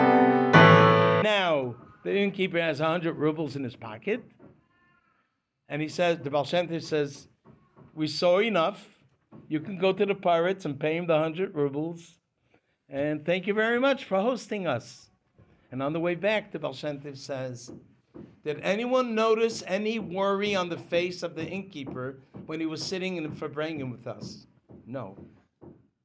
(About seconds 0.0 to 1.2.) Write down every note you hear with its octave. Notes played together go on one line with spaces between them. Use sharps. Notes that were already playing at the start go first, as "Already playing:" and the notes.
Already playing: C3 G3 B3 A4
A2 E3 A3 B4